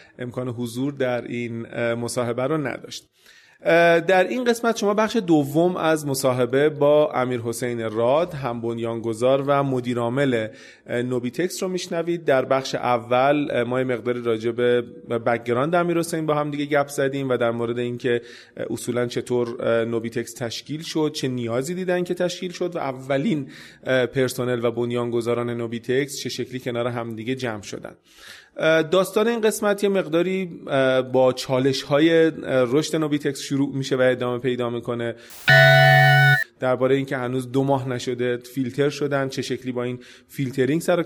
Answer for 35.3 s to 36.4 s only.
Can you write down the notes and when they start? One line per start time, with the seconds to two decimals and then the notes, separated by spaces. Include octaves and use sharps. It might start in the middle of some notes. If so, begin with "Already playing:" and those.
35.49 C#3 E5 F#5 A6 A#6